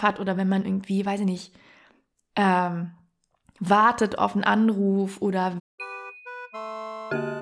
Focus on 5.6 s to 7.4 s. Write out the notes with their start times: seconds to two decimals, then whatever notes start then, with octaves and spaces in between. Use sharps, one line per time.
5.80 G4 B4 D#7
6.26 B4
6.54 A3 C6 E6
7.11 D3 G#3 A#3 F#4 G4 A5 F#6